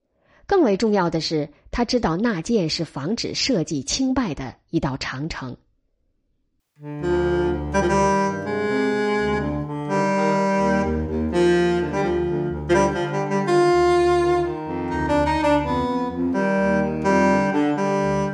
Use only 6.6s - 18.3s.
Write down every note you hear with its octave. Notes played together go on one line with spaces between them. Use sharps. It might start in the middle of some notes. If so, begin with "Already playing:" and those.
D3
D2 F3
D3
D2
D#3 G3
F3
G3
D#3
G2
C3 G#3
C3
C3
D2
D3
D3
D#3 G3
D#3
D#3
D#2
D#2
D#2
D#2 F3
D#2
D3
G3
D2 F3
D2
D2
F3
D3 G3
D3 F3
G3
D3
G3
D#3 F4
D2
D2
D#3
D#3
F2
D2 D#4
D2 D4
D#4
D2
D4
F2 B3
F2
F2
D#3 G3
D#2
D#3
F2 G3
D3
D3
D3 G3
D2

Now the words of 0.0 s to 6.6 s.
更为重要的是，他知道纳谏是防止社稷倾败的一道长城。